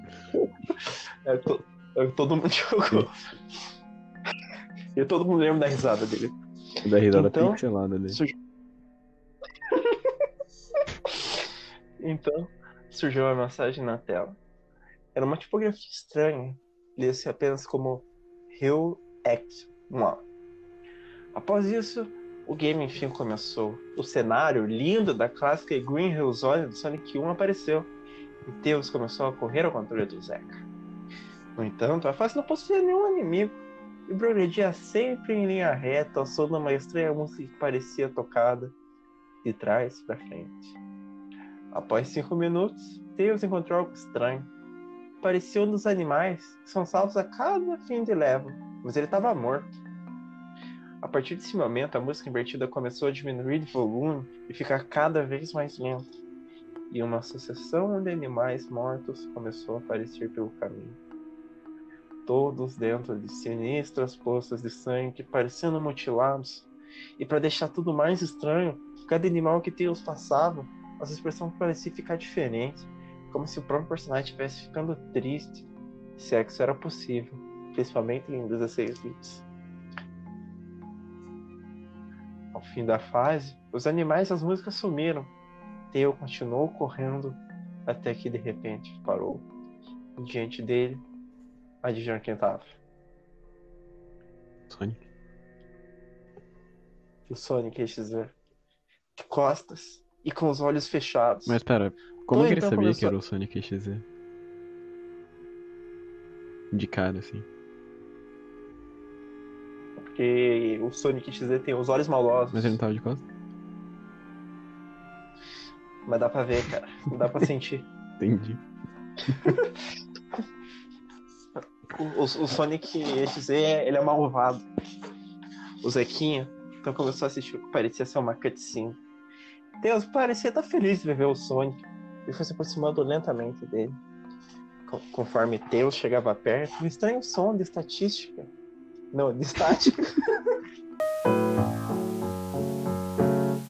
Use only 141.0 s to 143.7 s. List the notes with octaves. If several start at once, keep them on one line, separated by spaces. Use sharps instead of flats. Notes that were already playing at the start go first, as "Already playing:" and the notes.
Already playing: D#5
A2 F#3 B4
A1
A2 F#3
F#2
C#3 F#3 A3
F#2
C#3 F#3 A3